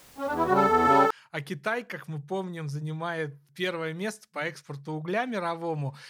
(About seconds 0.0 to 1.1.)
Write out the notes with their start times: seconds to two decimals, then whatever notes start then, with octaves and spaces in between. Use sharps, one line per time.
0.18 C#4
0.27 E2 D4
0.37 E4
0.46 C#3 G3 F#4
0.56 A4
0.66 E2
0.85 C#3 G3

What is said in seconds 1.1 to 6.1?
А Китай, как мы помним, занимает первое место по экспорту угля мировому.